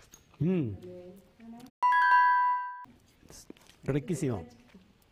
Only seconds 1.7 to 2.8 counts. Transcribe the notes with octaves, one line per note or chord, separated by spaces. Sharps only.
B5
G#6
G6
B5